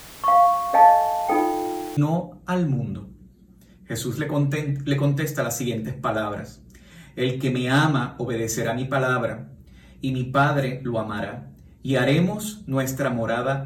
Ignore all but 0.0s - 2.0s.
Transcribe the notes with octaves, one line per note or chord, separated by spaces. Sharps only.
F5 C#6
A4 C#5 D#5 F5 G#5 A5
D#4 F4 A4 G5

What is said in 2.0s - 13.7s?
no al mundo? Jesús le, le contesta las siguientes palabras. El que me ama obedecerá mi palabra, y mi Padre lo amará, y haremos nuestra morada